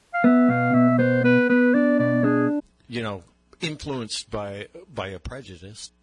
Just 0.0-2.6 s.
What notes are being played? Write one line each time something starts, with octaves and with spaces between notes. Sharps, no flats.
F5
B3 E5
B2 F5
B2 E5
B3 C5
B3 B4
B3 B4
D4 D5
B2 D5
D4 G#4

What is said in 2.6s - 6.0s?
you know, influenced by, by a prejudice.